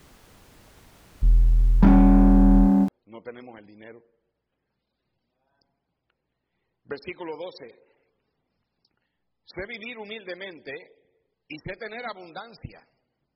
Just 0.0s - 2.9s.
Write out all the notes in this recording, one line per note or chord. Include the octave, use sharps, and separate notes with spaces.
E1
G3 C4 C#4